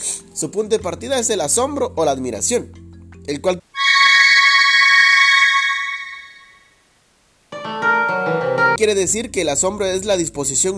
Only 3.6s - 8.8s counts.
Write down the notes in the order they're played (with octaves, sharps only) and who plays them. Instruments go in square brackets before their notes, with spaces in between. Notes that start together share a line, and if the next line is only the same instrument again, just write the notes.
[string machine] C#6 G#6 A#6 B6 C#7
[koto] D5
A3
A#4
F#3
E3
C3
A#4